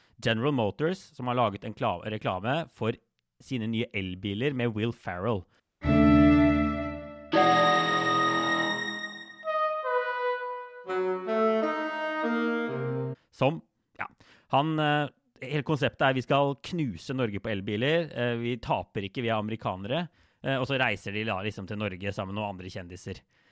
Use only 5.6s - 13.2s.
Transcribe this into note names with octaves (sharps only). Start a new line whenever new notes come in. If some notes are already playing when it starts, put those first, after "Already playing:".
D#2 C#3 A3 D4 E5
E3 G#3 D#4 D5 F#5 D#6 A#6
D#5
B4
F#3
A3
D#4
A#3
C3